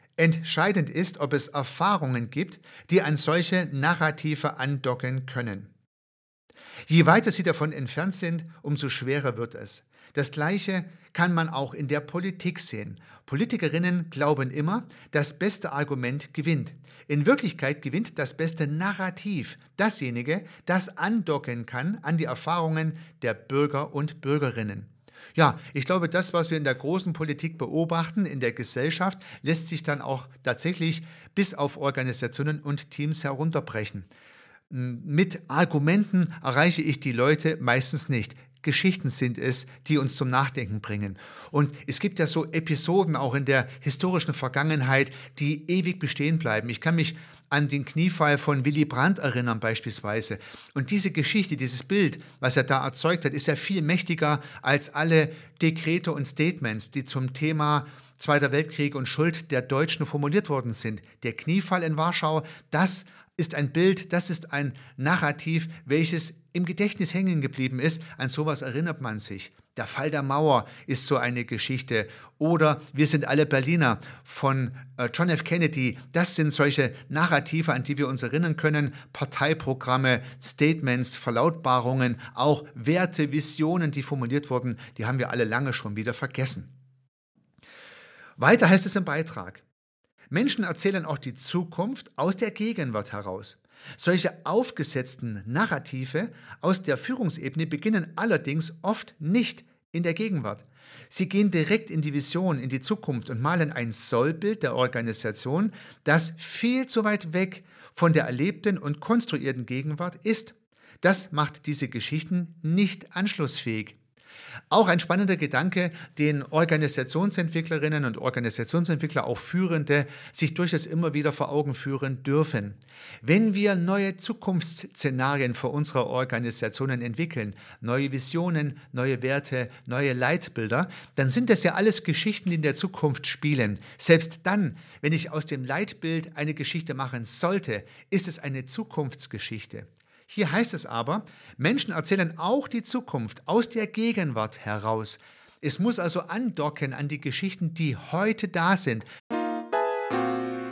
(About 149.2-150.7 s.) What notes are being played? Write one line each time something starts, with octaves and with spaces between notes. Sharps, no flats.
A#3 D#4 F4
G#4 B4 E5 G#5 A5
A#2 C4 F4 F#4 G5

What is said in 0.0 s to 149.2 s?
entscheidend ist, ob es Erfahrungen gibt, die an solche Narrative andocken können. Je weiter sie davon entfernt sind, umso schwerer wird es. Das Gleiche kann man auch in der Politik sehen. Politikerinnen glauben immer, das beste Argument gewinnt. In Wirklichkeit gewinnt das beste Narrativ, dasjenige, das andocken kann an die Erfahrungen der Bürger und Bürgerinnen. Ja, ich glaube, das, was wir in der großen Politik beobachten, in der Gesellschaft, lässt sich dann auch tatsächlich bis auf Organisationen und Teams herunterbrechen. Mit Argumenten erreiche ich die Leute meistens nicht. Geschichten sind es, die uns zum Nachdenken bringen. Und es gibt ja so Episoden auch in der historischen Vergangenheit, die ewig bestehen bleiben. Ich kann mich an den Kniefall von Willy Brandt erinnern beispielsweise. Und diese Geschichte, dieses Bild, was er da erzeugt hat, ist ja viel mächtiger als alle Dekrete und Statements, die zum Thema Zweiter Weltkrieg und Schuld der Deutschen formuliert worden sind. Der Kniefall in Warschau, das ist ein Bild, das ist ein Narrativ, welches im Gedächtnis hängen geblieben ist. An sowas erinnert man sich. Der Fall der Mauer ist so eine Geschichte. Oder Wir sind alle Berliner von äh, John F. Kennedy. Das sind solche Narrative, an die wir uns erinnern können. Parteiprogramme, Statements, Verlautbarungen, auch Werte, Visionen, die formuliert wurden, die haben wir alle lange schon wieder vergessen. Weiter heißt es im Beitrag. Menschen erzählen auch die Zukunft aus der Gegenwart heraus. Solche aufgesetzten Narrative aus der Führungsebene beginnen allerdings oft nicht in der Gegenwart. Sie gehen direkt in die Vision, in die Zukunft und malen ein Sollbild der Organisation, das viel zu weit weg von der erlebten und konstruierten Gegenwart ist. Das macht diese Geschichten nicht anschlussfähig. Auch ein spannender Gedanke, den Organisationsentwicklerinnen und Organisationsentwickler, auch Führende, sich durchaus immer wieder vor Augen führen dürfen. Wenn wir neue Zukunftsszenarien für unsere Organisationen entwickeln, neue Visionen, neue Werte, neue Leitbilder, dann sind das ja alles Geschichten, die in der Zukunft spielen. Selbst dann, wenn ich aus dem Leitbild eine Geschichte machen sollte, ist es eine Zukunftsgeschichte. Hier heißt es aber, Menschen erzählen auch die Zukunft aus der Gegenwart heraus. Es muss also andocken an die Geschichten, die heute da sind.